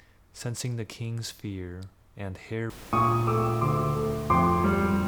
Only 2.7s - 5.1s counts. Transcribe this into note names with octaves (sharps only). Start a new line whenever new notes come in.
A#2 C#6 D#6
A3 D6 E6
D2 C6 D6
A3
F2 C6 D6
G3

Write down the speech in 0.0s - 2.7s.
sensing the king's fear and hair